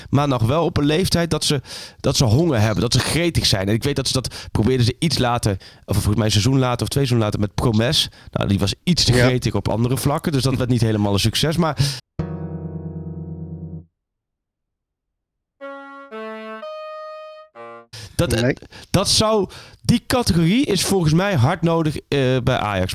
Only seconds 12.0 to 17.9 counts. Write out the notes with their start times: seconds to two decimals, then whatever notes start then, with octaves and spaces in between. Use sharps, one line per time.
12.19 F2 D#3 E3 F#3
15.61 C#4
16.12 A3
16.61 D#5
17.55 A#2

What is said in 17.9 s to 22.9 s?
dat, Nee. dat zou, die categorie is volgens mij hard nodig eh, bij Ajax.